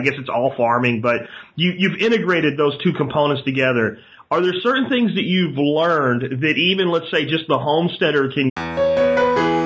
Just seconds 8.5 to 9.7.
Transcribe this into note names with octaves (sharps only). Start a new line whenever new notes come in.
E2
C#5
B3 C#5
B4
E3 G#4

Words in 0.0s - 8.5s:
guess it's all farming, but you, you've integrated those two components together. Are there certain things that you've learned that even, let's say, just the homesteader can